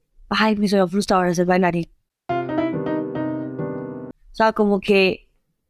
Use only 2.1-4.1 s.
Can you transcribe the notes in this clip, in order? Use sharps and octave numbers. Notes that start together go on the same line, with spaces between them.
C3 F4
D#4
E4
D#3 G3 B3 D4
D#4
C3 D#4
D#3 G3 B3 D4